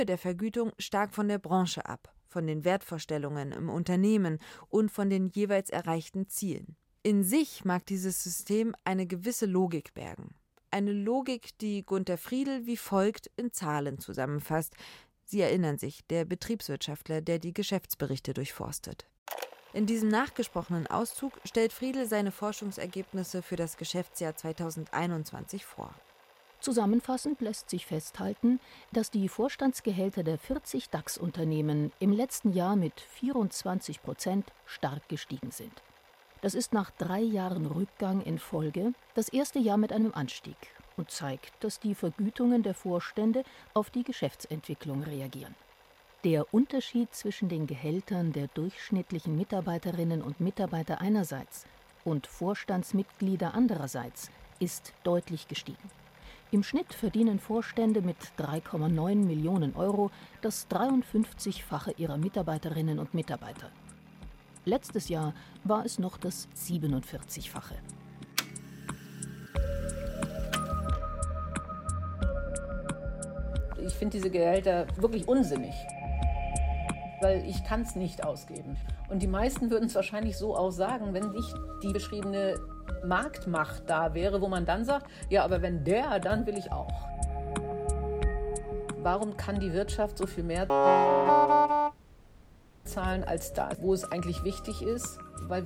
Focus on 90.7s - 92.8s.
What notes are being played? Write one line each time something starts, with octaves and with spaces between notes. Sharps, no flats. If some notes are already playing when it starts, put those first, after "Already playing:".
Already playing: C#3 C#4
F#3
D4
D4
D4
D4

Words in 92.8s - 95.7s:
zahlen als da, wo es eigentlich wichtig ist? Weil